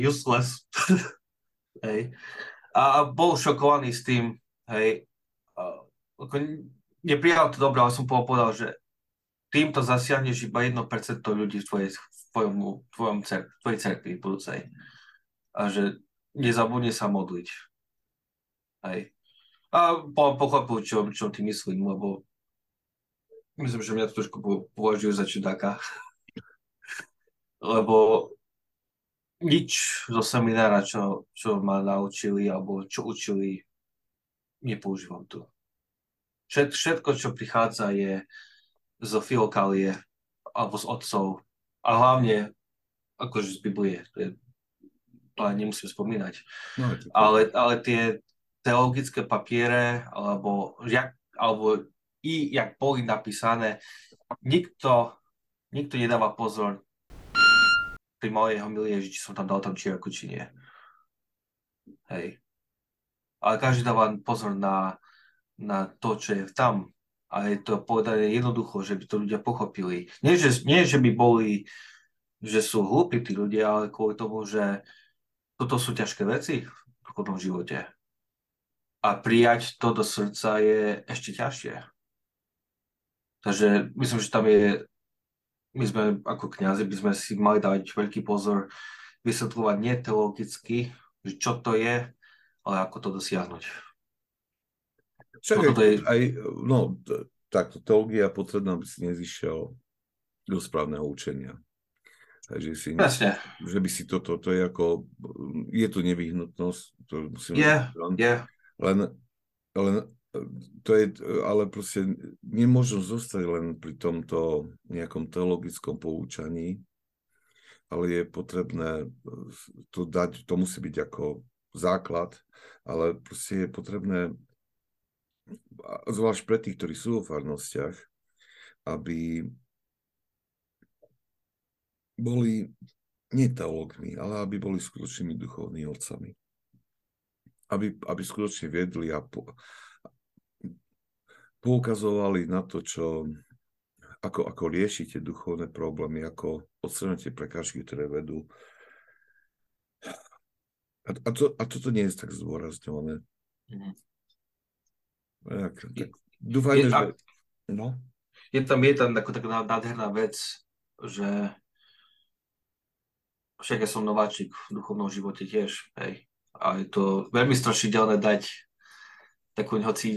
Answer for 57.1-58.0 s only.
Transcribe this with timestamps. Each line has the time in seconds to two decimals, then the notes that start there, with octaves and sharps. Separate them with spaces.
57.37 F6